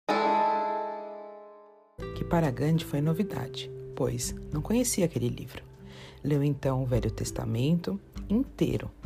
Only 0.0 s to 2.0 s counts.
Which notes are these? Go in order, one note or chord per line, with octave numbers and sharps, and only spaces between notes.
G#3 D4 E4 A4